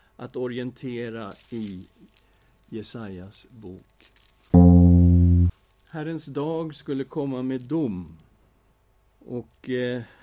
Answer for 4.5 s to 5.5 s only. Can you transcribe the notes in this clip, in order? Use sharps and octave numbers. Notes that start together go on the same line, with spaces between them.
F2